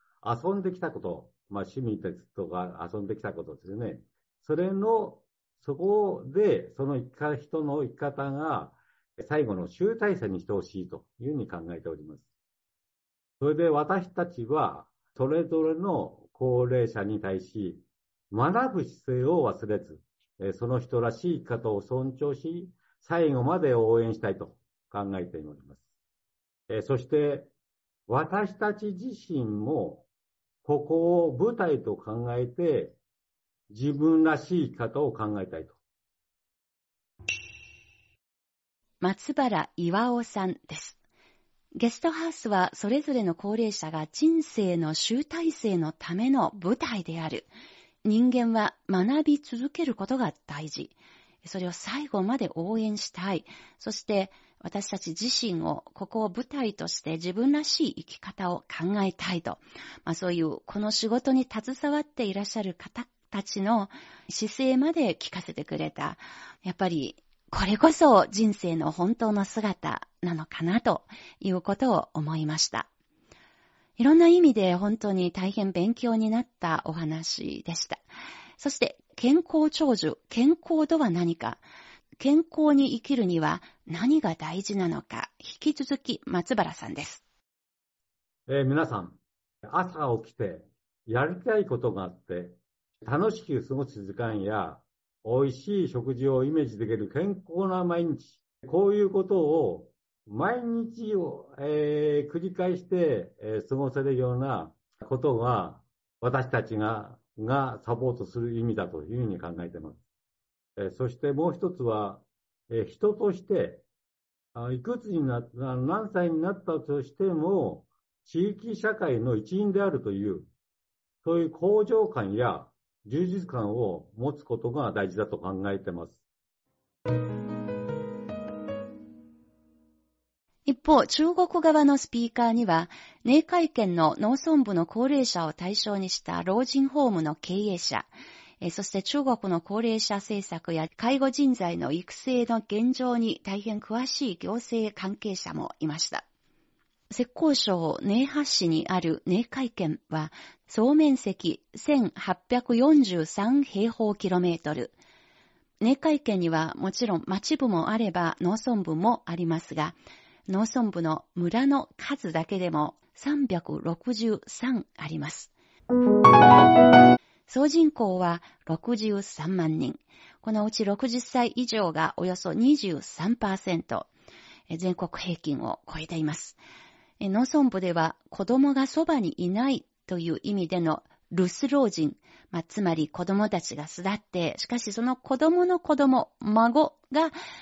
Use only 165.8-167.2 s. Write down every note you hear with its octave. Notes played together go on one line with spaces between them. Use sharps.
B3
G#3
B2 C#6
G#5
B2 F#5
B5
E4 F#5
B3 E5
B2 F#5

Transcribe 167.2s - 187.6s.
総人口は63万人。このうち60歳以上がおよそ23%、全国平均を超えています。農村部では子供がそばにいないという意味での留守老人、まあ、つまり子供たちが巣立って、しかしその子供の子供、孫が